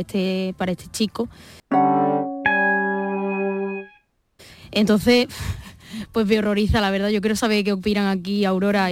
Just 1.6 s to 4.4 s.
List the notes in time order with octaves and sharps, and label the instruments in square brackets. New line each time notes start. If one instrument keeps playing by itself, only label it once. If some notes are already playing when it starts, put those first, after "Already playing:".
[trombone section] D3 G3 [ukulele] C#4 F#5
[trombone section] G3 [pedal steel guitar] G#5